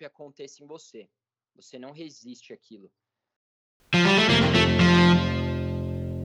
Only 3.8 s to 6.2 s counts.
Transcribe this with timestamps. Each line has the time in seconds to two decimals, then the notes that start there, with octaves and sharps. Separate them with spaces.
3.94 F3
4.05 G3
4.18 A3
4.29 F1 A#3
4.54 F1 A3
4.80 F3